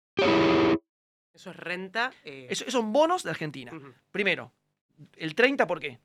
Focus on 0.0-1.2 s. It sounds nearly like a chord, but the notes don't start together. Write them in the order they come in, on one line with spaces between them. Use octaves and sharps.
G4 C#5 G#4 E4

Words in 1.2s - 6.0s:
Eso es renta. eh, Esos son bonos de Argentina. Primero, el 30, ¿por qué?